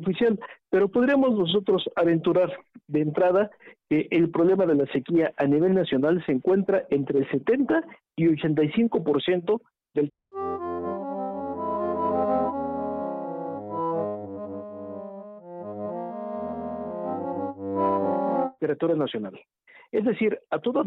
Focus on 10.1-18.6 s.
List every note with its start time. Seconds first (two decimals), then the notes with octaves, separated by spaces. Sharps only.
10.34 F2 G4
10.58 F2 F4
10.82 G3 F4
10.99 C#4
11.06 G3
11.15 C4
11.30 F2 C#4
11.54 G#3 E4
11.78 F2 F4
11.94 E4
12.02 G#3
12.10 C4
12.27 E2 C4
12.43 E4
12.50 E2 C#4
12.74 G#3
12.98 F3
13.22 E3
13.45 G#2
13.69 E3 E4
13.93 G#2 G#3
14.17 G2
14.33 G#3
14.40 G2
14.49 G#3
14.65 G2
14.89 G3
15.13 G#3
15.36 F3
15.60 G#2 G#3
15.76 G#3
15.84 F3
15.92 A#3
16.09 G#3
16.33 E2
16.56 G#3
16.80 F3
17.03 G2 C4
17.20 C#4
17.28 G2
17.35 C#4
17.52 G2
17.75 G3 E4
18.00 F3 C#4
18.23 F3 A#3
18.34 C4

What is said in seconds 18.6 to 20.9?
territorio nacional. Es decir, a todas